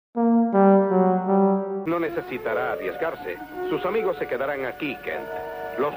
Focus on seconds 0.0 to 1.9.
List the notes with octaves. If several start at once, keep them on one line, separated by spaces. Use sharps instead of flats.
A#3
G3
F#3
G3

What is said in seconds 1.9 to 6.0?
no necesitará arriesgarse. Sus amigos se quedarán aquí, Kent. Los